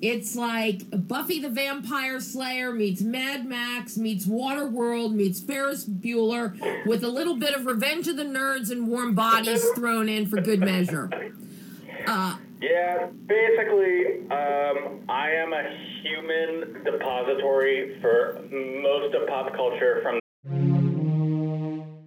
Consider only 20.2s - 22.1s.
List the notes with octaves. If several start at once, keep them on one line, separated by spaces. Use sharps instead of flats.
C#3 F3
D#3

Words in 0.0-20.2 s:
It's like Buffy the Vampire Slayer meets Mad Max meets Waterworld meets Ferris Bueller with a little bit of Revenge of the Nerds and Warm Bodies thrown in for good measure. Uh, yeah, basically, um, I am a human depository for most of pop culture from